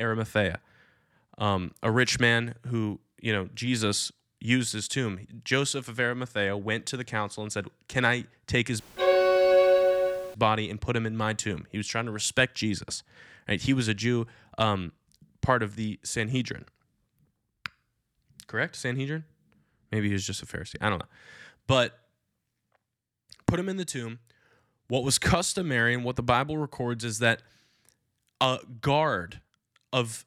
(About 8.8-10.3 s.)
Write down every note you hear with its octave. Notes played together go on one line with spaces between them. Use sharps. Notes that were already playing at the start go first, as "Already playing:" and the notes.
F#4 C#5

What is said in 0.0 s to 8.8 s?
Arimathea, um, a rich man who, you know, Jesus used his tomb. Joseph of Arimathea went to the council and said, Can I take his